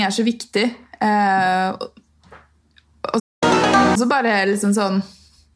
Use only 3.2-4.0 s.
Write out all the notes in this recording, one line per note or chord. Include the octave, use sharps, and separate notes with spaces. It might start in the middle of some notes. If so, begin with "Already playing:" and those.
E2 B2 F#3 B3 D#4 A#4
A4
G#4
G4